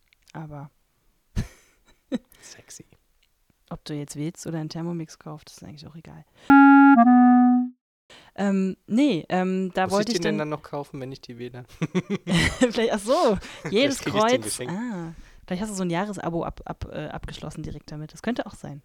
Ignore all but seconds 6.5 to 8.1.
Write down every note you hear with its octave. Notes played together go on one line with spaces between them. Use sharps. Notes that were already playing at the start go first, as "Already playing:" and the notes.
Already playing: C#4
A#3
B3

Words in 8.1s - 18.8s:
Ähm, nee, ähm, da Muss wollte ich ich den denn dann. noch kaufen, wenn ich die wähle? vielleicht, ach so, jedes Kreuz. Ah, vielleicht hast du so ein Jahresabo ab, ab, äh, abgeschlossen direkt damit. Das könnte auch sein.